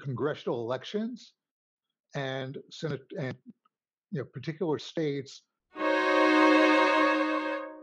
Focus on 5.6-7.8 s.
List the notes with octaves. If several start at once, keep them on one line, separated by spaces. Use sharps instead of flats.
D#4 F#4 C5 C#5